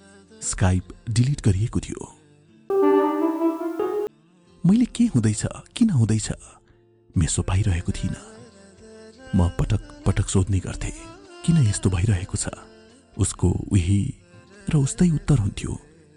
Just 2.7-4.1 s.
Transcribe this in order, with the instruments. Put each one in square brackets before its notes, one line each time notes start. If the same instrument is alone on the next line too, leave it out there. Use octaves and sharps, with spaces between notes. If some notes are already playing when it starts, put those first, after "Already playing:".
Already playing: [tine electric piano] G4
[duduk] D4
D4
D#4
E4
E4
F4
[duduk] F#4 [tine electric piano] G#4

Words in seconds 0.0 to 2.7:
स्काइप डिलिट गरिएको थियो।